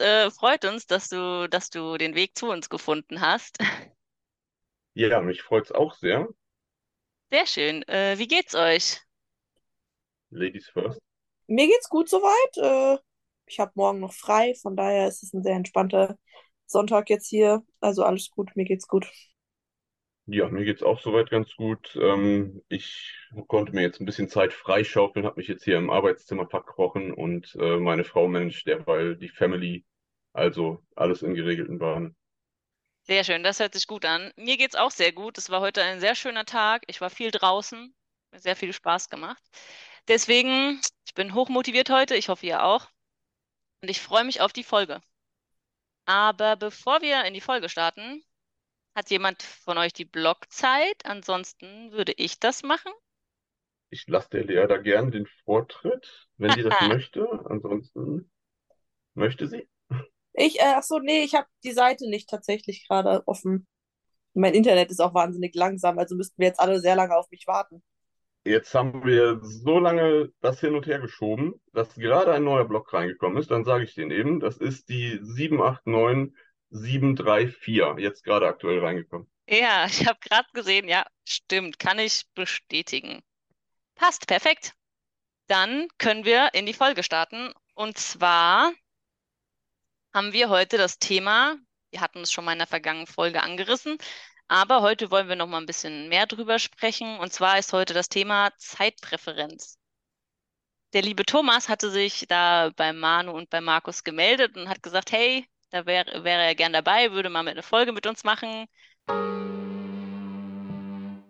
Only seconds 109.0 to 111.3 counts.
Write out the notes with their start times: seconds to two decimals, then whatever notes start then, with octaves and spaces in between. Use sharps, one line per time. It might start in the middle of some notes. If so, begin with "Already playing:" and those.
109.09 G2 G#4 A#4 C#5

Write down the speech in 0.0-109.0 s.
Äh, freut uns, dass du, dass du den Weg zu uns gefunden hast. Ja, mich freut's auch sehr. Sehr schön. Äh, wie geht's euch? Ladies first. Mir geht's gut soweit. Äh, ich habe morgen noch frei, von daher ist es ein sehr entspannter Sonntag jetzt hier. Also alles gut, mir geht's gut. Ja, mir geht's auch soweit ganz gut. Ähm, ich konnte mir jetzt ein bisschen Zeit freischaufeln, habe mich jetzt hier im Arbeitszimmer verkrochen und äh, meine Frau managt derweil die Family. Also alles in geregelten Bahnen. Sehr schön, das hört sich gut an. Mir geht's auch sehr gut. Es war heute ein sehr schöner Tag. Ich war viel draußen, mir sehr viel Spaß gemacht. Deswegen, ich bin hochmotiviert heute. Ich hoffe, ihr auch. Und ich freue mich auf die Folge. Aber bevor wir in die Folge starten, hat jemand von euch die Blockzeit? Ansonsten würde ich das machen. Ich lasse der Lea da gern den Vortritt, wenn sie das möchte. Ansonsten möchte sie. Ich, äh, ach so, nee, ich habe die Seite nicht tatsächlich gerade offen. Mein Internet ist auch wahnsinnig langsam, also müssten wir jetzt alle sehr lange auf mich warten. Jetzt haben wir so lange das hin und her geschoben, dass gerade ein neuer Block reingekommen ist. Dann sage ich den eben. Das ist die 789734, jetzt gerade aktuell reingekommen. Ja, ich habe gerade gesehen, ja, stimmt, kann ich bestätigen. Passt, perfekt. Dann können wir in die Folge starten. Und zwar haben wir heute das Thema, wir hatten es schon mal in der vergangenen Folge angerissen, aber heute wollen wir noch mal ein bisschen mehr drüber sprechen. Und zwar ist heute das Thema Zeitpräferenz. Der liebe Thomas hatte sich da bei Manu und bei Markus gemeldet und hat gesagt, hey, da wäre wäre er gern dabei, würde mal eine Folge mit uns machen.